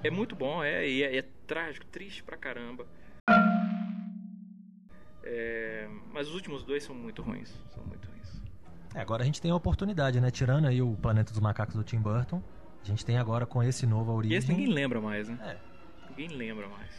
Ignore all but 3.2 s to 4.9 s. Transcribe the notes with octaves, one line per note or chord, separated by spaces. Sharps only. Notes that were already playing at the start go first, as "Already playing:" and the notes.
F#3 G#3 A3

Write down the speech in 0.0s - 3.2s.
É muito bom, é, e é, é, trágico, triste pra caramba.